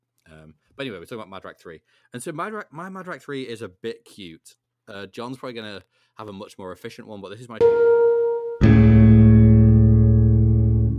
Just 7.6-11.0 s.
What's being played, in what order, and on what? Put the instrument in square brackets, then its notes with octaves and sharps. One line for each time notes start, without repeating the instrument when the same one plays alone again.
[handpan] A#4
[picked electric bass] C#2 A2 C#3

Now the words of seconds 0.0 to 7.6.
Um, but anyway, we're talking about Madrak 3. And so Madrak, my Madrak 3 is a bit cute. Uh, John's probably going to have a much more efficient one, but this is my